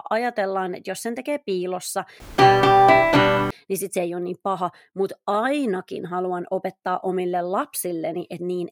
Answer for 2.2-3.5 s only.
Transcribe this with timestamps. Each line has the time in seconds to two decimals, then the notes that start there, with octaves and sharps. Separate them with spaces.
2.38 B2 G3 G4
2.63 G4
2.88 E4
3.13 B2 G3 D4